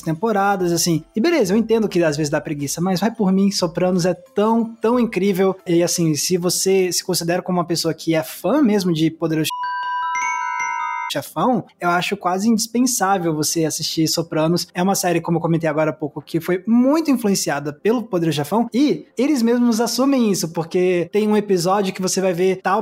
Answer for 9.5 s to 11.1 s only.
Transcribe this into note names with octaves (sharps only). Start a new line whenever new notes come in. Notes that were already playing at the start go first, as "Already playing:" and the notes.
Already playing: B5
G6
B5
E6
C7
A#5 C#7
F#6
A#5 C7
D#6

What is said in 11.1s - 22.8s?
Chefão, eu acho quase indispensável você assistir Sopranos. É uma série, como eu comentei agora há pouco, que foi muito influenciada pelo Poderoso Chefão e eles mesmos assumem isso, porque tem um episódio que você vai ver tal